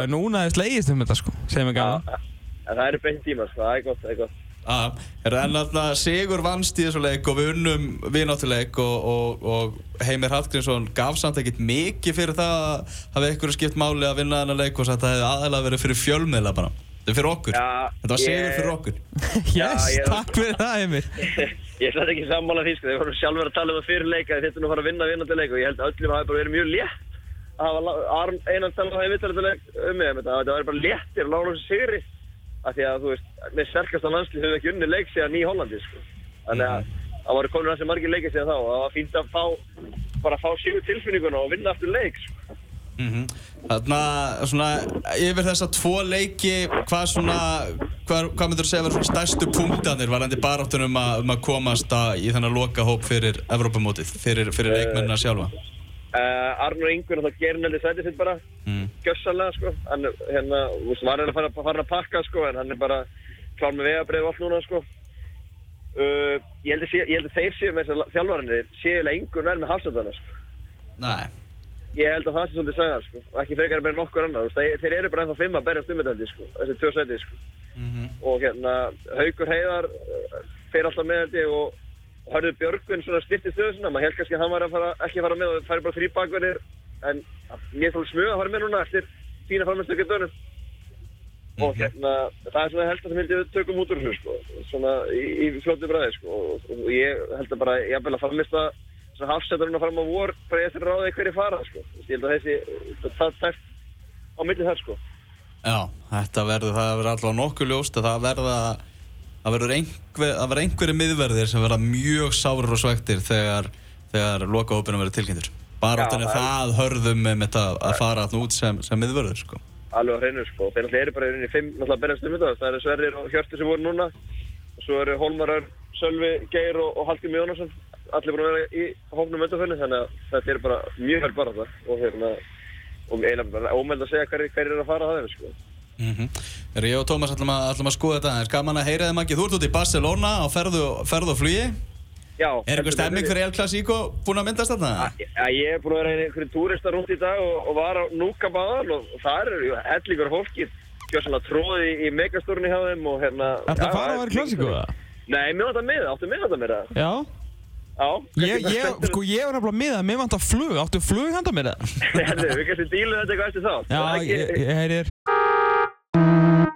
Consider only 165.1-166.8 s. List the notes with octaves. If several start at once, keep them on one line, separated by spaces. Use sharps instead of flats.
G4 G#4 A#4
E3 D#4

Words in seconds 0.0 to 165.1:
en núna er slegist um þetta sko, sem er. En það eru beint tíma, sko, það er gott, það er gott. Ah, er en alltaf Sigur vannst í þessu leik og við unnum vináttuleik og, og, og Heimir Hallgrímsson gaf samt ekkert mikið fyrir það að hafa ykkur skipt máli að vinna þennan leik og sagt að það hefði aðalega verið fyrir fjölmiðla bara. Þetta er fyrir okkur, Já, þetta var sigur ég- fyrir okkur. Yes, ég- takk fyrir það Emil. ég svolítið ekki sammála því, sko, þeir voru sjálfur að tala um það fyrir leika, þeir þurftu nú að fara að vinna vinnandi leik og ég held að öllum hafi bara verið mjög létt að hafa einan tala það í vittalegt að af því að, þú veist, með sterkasta landslið höfum við ekki unni leik síðan í Hollandi, sko. Þannig að það voru komin hansi margir leikir síðan þá og það var fínt að fá, bara að fá sigur tilfinninguna og vinna aftur leik, sko. mm Þannig að svona yfir þessa tvo leiki hvað svona, hvað, hvað myndur þú segja að svona stærstu punktanir varandi baráttunum um, að- um að komast að, í þennan loka hóp fyrir Evrópamótið, fyrir, fyrir leikmennina sjálfa Uh, Arnur Ingur, þá gerir hann heldur sætið sitt bara. Mm. gjössalega sko. Hann hérna, var hann að fara, fara að pakka sko en hann er bara klár með vegabrið og allt núna sko. Uh, ég, held að þeir séu með þess að þjálfarinni séu eiginlega Ingur nær með hafsendana sko. Nei. Ég held að það sé svolítið sagðar sko. Og ekki frekar bara nokkur annar, þeir, þeir eru bara ennþá fimm að berjast um þetta sko, þessi tvö sæti sko. Mm og hérna Haugur Heiðar uh, fer alltaf með þetta og, og Hörður Björgvin svona styrti stöðu sinna maður held kannski að hann var að fara, ekki að fara með og það færi bara þrý bakverðir. En mér fólk smuga að fara með núna eftir fína farmestökja dönum og hérna það er svona held að það myndi við tökum út úr þessu sko. Svona í, í fljótu bræði sko. Og, og ég held að bara ég vil að farmesta svona hafsetarinn að fara á vor bara ég að ráða hverju fara sko. Ég held að þessi það tæft á milli þar sko. Já, þetta verður, það verður allavega nokkuð ljóst að það verða það verður einhver, einhverju miðverðir sem verða mjög sárir og svektir þegar, þegar lokahópinu verður tilkynntur Baráttan er Já, það hörðum með þetta að fara alltaf út sem, sem miðverður sko. alveg hreinu sko. Þeir eru bara í fimm náttúrulega berjast um þetta. Það eru Sverrir og Hjörtur sem voru núna. Og svo eru Hólmarar, Sölvi, Geir og, og Hallgrímur Jónasson. Allir búin að vera í hóknum öndafölni. Þannig að þetta er bara mjög hörð bara það. Og hérna, og eiginlega bara ómeld að segja hverju hver er að fara það er sko. Mm -hmm. Ég og Tómas ætlum að, að skoða þetta en gaman að heyra þeim ekki, þú ert út í Barcelona á ferðu, ferðu og flugi Já. Er einhver stemming fyrir El Clasico búin að myndast þarna? Já, ég er búin að vera í einhverju túristar út í dag og, og var á Núka baðal og, og það eru hellingur fólki gjössalega tróði í, megastórni hjá þeim og hérna... Að fara það að er vera klassíku mikið- eða? Nei, mér vantar með það, áttu með þetta með það? Já. Já. Ég, ég, sko, ég var nefnilega með það, mér vant að flug, áttu flug handa mér það? Herðu, við kannski dílum þetta eitthvað eftir þá. Já, ég, ég heyrir.